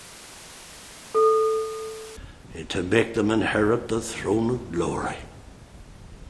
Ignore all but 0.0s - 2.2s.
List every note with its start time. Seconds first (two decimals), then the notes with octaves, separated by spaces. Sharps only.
1.15 A4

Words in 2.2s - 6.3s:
to make them inherit the throne of glory.